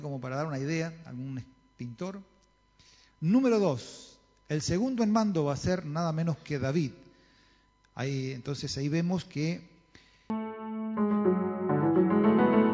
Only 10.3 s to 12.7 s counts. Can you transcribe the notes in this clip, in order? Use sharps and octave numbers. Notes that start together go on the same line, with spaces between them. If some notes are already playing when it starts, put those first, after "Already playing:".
Already playing: A3
G#3
G#3
F#3
D3
E3
F#3
G#3
A3
B3
A3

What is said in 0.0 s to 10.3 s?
como para dar una idea, algún pintor. Número dos, el segundo en mando va a ser nada menos que David. Ahí, entonces ahí vemos que